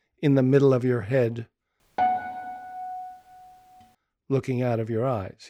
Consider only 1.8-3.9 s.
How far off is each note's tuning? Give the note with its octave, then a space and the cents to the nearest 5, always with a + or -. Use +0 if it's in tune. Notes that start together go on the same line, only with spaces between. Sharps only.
F#5 -10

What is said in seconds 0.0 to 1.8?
in the middle of your head